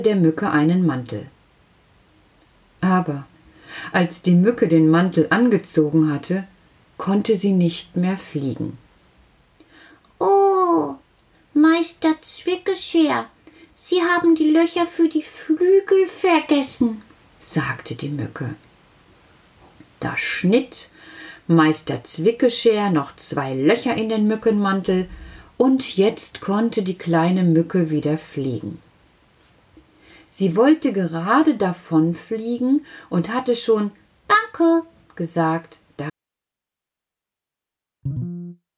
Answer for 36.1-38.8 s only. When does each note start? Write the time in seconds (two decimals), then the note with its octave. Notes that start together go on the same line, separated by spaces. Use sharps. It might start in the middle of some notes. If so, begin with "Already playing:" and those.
38.05 C#3
38.11 D#3
38.16 B2
38.22 F3